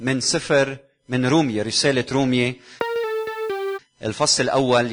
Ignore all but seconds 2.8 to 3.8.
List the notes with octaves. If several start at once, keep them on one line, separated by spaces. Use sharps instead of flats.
A#4
A#4
A4
A4
G4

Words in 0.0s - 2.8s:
من سفر من رومية رسالة رومية